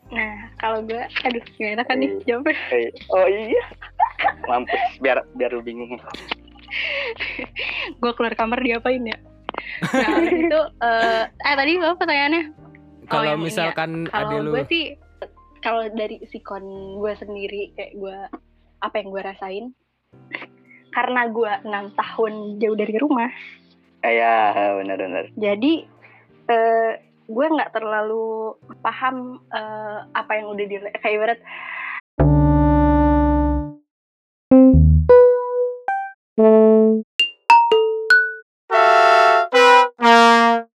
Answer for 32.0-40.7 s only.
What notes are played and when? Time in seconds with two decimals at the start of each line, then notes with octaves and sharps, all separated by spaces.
32.20 C2 D3 C#4 D4
34.51 C4
34.74 D#2
35.09 B4
35.88 G5
36.39 A3
37.19 F7
37.50 A#5
37.72 A4
38.10 F#6
38.72 F#4 G4 A4 E5 F5
39.53 C4 B4
40.02 A#3